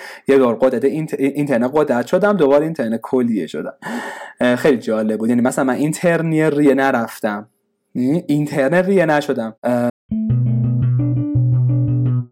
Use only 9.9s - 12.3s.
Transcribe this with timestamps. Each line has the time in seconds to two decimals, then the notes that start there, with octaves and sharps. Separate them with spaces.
10.11 A3
10.29 B2
10.46 A3
10.64 B2
10.82 B2
10.99 D4
11.17 D4
11.35 B2
11.52 B2
11.69 D4
11.87 B2
12.05 B2